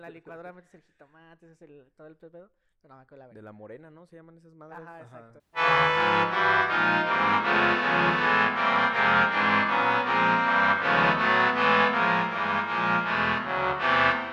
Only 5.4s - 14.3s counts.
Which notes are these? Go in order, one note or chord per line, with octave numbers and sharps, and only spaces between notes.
D#2 C#3 E3 A4 B4
G#2 F3 G#3
G2 E3 G3 E4 F#4
A#2 F3 G#3 D#4 F4
G#2 E3 G3 A#3 C4
F2 C#3 F3 G#3 A3 B3
D#2 C#3 F3 G#3
A2 E3 G#3
A2 E3 G3 A#3 C4
F2 C3 F3 G#3 A#3 C4
G#2 E3 G#3 C4 D4
A#2 F#3 B3 C#4
A#2 F3 G#3 A#3 C4
G2 E3 G3
D#2 C#3 F3 G#3 A3 B3
A2 F#3 A3 B3
A2 E3 G#3 A3 B3
A2 F3 G#3 A#3
G2 E3 G#3 A#3
A#2 F3 G#3 A#3
E2 B2 G#3 A3
D2 C#3 F#3
E2 C3 E3 A3 B3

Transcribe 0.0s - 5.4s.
la licuadora metes el jitomate, haces el, todo el pedo. Pero no me acuerdo la De la morena, ¿no? Se llaman esas madres. Ajá, exacto.